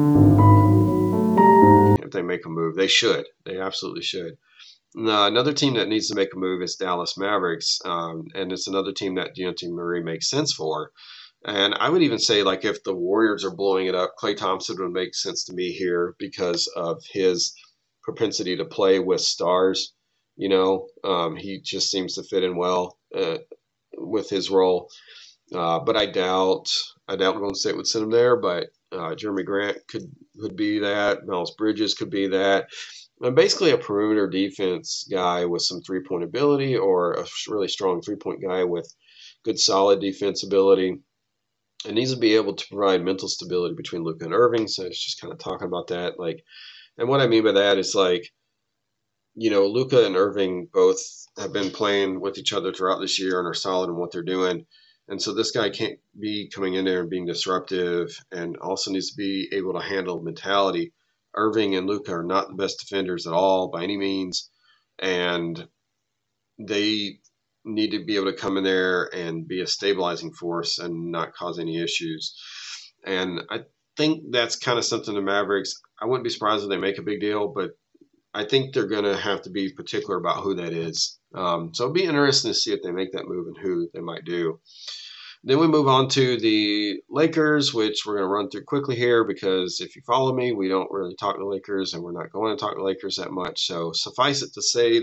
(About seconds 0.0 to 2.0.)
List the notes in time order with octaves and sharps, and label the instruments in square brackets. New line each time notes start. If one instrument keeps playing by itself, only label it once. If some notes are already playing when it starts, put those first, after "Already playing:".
Already playing: [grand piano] D3
G#1
D#3 B5
F#3
F#3
A3
G3 A#5
G#2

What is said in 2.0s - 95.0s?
if they make a move. They should. They absolutely should. Now, another team that needs to make a move is Dallas Mavericks, um, and it's another team that Dejounte Murray makes sense for. And I would even say, like, if the Warriors are blowing it up, Klay Thompson would make sense to me here because of his propensity to play with stars. You know, um, he just seems to fit in well uh, with his role. Uh, but I doubt, I doubt Golden State would send him there. But uh, Jerami Grant could could be that. Miles Bridges could be that. I'm basically a perimeter defense guy with some three point ability, or a really strong three point guy with good solid defense ability. It needs to be able to provide mental stability between Luka and Irving. So it's just kind of talking about that. Like, and what I mean by that is like, you know, Luka and Irving both have been playing with each other throughout this year and are solid in what they're doing. And so this guy can't be coming in there and being disruptive and also needs to be able to handle mentality. Irving and Luka are not the best defenders at all by any means. And they need to be able to come in there and be a stabilizing force and not cause any issues. And I think that's kind of something the Mavericks, I wouldn't be surprised if they make a big deal, but I think they're going to have to be particular about who that is. Um, so it'll be interesting to see if they make that move and who they might do. Then we move on to the Lakers, which we're going to run through quickly here because if you follow me, we don't really talk to Lakers and we're not going to talk to Lakers that much. So suffice it to say